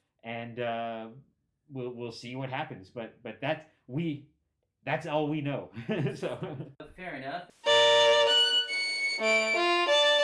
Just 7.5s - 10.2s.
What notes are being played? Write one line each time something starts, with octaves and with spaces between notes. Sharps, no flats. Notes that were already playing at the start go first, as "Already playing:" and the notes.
A#4 D5
F#6
C#7
A3 D7
F4
D5 A5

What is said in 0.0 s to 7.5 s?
and. Uh, we'll we'll see what happens. But but that's we that's all we know. so Fair enough.